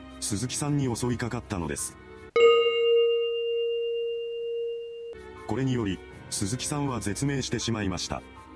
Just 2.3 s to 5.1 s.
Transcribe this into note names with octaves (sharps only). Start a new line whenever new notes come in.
A#4 F7